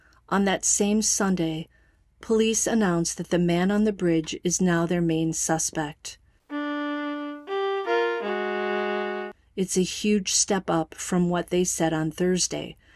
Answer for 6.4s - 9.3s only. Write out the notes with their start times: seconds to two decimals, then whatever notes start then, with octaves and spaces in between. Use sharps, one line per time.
6.51 D4
7.48 G4
7.85 F4 A#4
8.22 G#3 F#4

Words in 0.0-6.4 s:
On that same Sunday, police announced that the man on the bridge is now their main suspect.